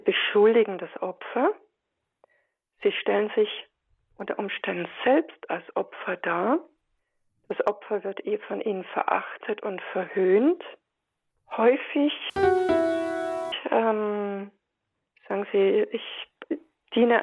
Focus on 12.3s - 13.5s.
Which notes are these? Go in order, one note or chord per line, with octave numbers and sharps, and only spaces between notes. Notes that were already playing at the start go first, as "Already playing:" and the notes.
G4
F#4
E4